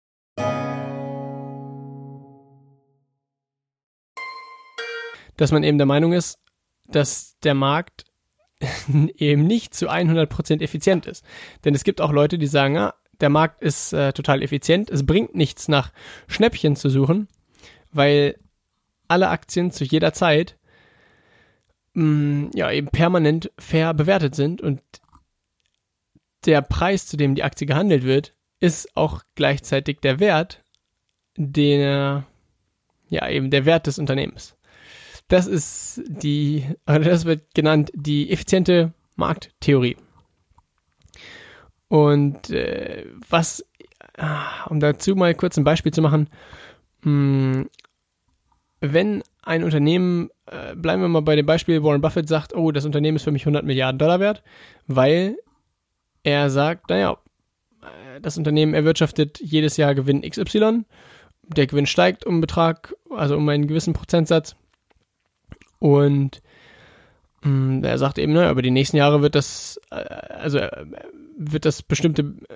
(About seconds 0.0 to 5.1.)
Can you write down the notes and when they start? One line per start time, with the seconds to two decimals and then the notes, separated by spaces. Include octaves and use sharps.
0.38 C#3 B3 D#5
4.17 C6
4.78 A#4 G6